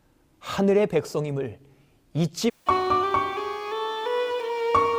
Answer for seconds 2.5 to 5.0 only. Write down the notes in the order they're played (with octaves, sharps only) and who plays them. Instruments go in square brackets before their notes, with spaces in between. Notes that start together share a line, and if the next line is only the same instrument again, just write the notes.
[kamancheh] F#4 [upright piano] C#6
[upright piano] D6
[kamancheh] G4
[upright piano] C#6
[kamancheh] G#4
A4
B4
A#4
[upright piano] C#6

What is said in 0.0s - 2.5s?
하늘의 백성임을 잊지